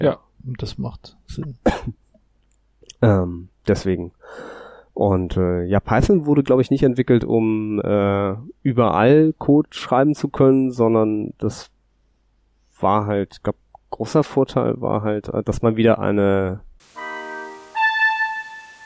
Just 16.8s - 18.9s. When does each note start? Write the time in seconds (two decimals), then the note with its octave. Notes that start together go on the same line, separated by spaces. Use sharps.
16.94 A#3 D#4 G4 B5
17.76 A5